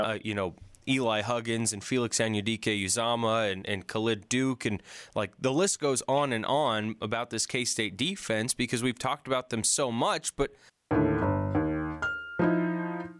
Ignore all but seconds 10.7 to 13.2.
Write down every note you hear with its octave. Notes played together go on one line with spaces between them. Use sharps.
D#2 A2 D3 A3
G1
D#2
F6
F3 D#4 E4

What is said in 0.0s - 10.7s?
uh, you know Eli Huggins and Felix Anudike-Uzomah and, and Khalid Duke. And like the list goes on and on about this K State defense because we've talked about them so much, but